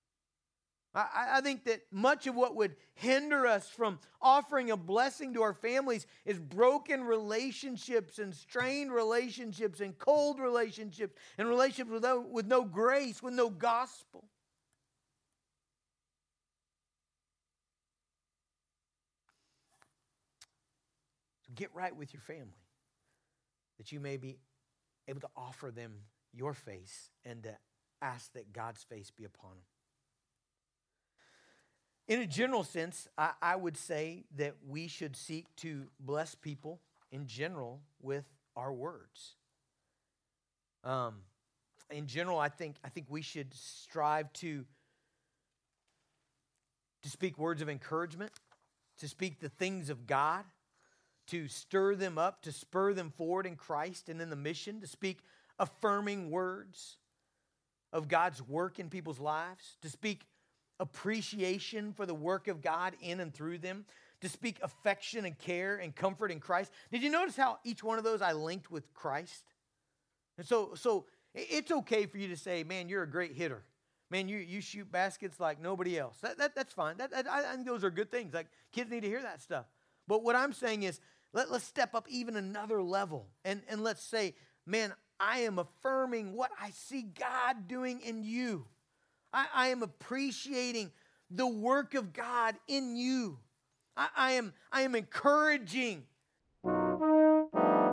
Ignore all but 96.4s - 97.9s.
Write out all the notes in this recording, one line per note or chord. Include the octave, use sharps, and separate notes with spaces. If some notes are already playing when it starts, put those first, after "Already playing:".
B1 F#2 F#3 D#4 F4 F#4
D#4
F3 G3 A3 B3 D4 D#4